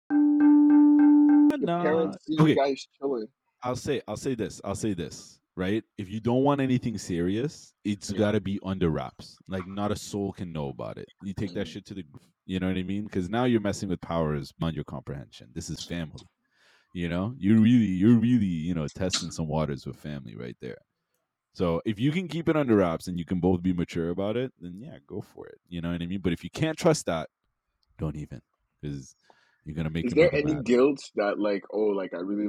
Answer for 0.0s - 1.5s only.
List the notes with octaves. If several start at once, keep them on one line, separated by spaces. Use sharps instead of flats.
D4
D4
D4
D4
D4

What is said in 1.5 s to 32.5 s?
Nah, your nah. parents see Okay. you guys chilling? I'll say I'll say this. I'll say this, right? If you don't want anything serious, it's Yeah. got to be under wraps. Like not a soul can know about it. You take that Mhm. shit to the you know what I mean? Cuz now you're messing with powers beyond your comprehension. This is family. You know? You're really you're really, you know, testing some waters with family right there. So if you can keep it under wraps and you can both be mature about it, then yeah, go for it. You know what I mean? But if you can't trust that, don't even because you're gonna make Is there any bad. guilt that like, oh, like I really